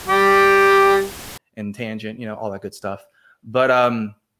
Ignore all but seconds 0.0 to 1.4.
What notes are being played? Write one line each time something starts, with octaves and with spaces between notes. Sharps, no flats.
G3 G4